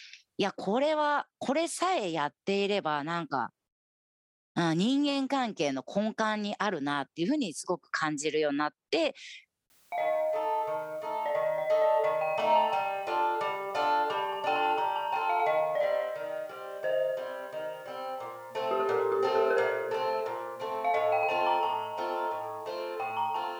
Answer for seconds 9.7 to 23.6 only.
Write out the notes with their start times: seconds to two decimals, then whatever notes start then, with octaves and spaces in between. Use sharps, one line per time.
9.92 F5
9.98 D#3 D#5
10.33 A3 D#4 A4
10.67 D#3
11.02 A3 D#4 A4
11.26 D5
11.35 D#3 D#5
11.58 D#5
11.70 A3 D#4 A4
11.82 D5
12.04 D#3 D#5
12.21 G5
12.38 A3 D#4 A4 A#5
12.56 A5
12.72 G3 G5
13.07 D4 F4 A4
13.41 G3
13.75 D4 F4 A4
14.10 G3 A5
14.32 A5
14.44 D4 F4 A4 G5
14.56 A5
14.77 G3 A#5
14.96 A5
15.12 D4 F4 A4 G5
15.29 F5
15.40 F5
15.46 D#3 D#5
15.75 D5
15.80 G3 C4 D#5
16.16 D#3
16.49 G3 C4
16.83 D#3 C5
17.17 G3 C4
17.53 D#3
17.86 G3 C4
18.20 A#2
18.55 A3 C4
18.71 G4
18.80 A4
18.89 A#2 A#4
19.12 G4
19.23 A3 C4 G4
19.35 A4
19.50 A#4
19.57 A#2 C5
19.91 A3 C4
20.26 A#2
20.60 A3 C4
20.84 F5
20.94 A2 D#5
21.12 G5
21.23 G5
21.28 A3 C4 F4 A5
21.46 A#5
21.63 A2 A5
21.98 A3 C4 F4
22.31 A2
22.66 A3 C4 F4
23.00 A2 G5
23.17 A#5
23.34 A3 C4 F4 A5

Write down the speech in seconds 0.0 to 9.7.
いや、これは、これさえやっていればなんか、うん人間関係の根幹にあるなっていうふうにすごく感じるようになって、